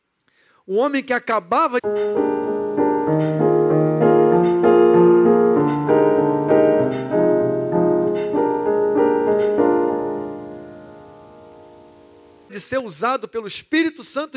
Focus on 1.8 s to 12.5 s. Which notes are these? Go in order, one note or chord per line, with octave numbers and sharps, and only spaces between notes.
G#3
D4 G4 A#4
G#3
D4 G4 A#4
D#3
A#3 F4 G#4
D#3
A#3 F4 G#4
F3
A#3 F4 G#4
F3
A#3 F4 G#4
D3
G#3 D#4 G4 A#4
D3
G#3 D#4 G4 A#4
C3
F3 G#3 D#4
C3
F3 G#3 D#4
G#3
D4 G4 A#4
G#3
D4 G4 A#4
G#3
D4 F4 A#4
G#3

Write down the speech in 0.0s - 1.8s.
O homem que acabava